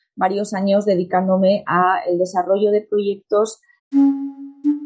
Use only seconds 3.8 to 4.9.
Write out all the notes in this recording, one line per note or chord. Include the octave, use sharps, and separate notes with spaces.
C#4
D4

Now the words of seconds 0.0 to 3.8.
varios años dedicándome al desarrollo de proyectos